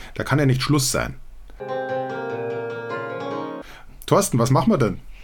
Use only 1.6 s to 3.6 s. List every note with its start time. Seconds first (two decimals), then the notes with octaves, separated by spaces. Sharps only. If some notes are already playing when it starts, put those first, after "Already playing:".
Already playing: C3 G#3
1.68 C4
1.89 C3
2.09 A#3
2.30 A#2
2.50 A#3
2.70 A#3
2.89 C#3 F4
3.09 F3
3.20 C#4
3.31 G#3 D#4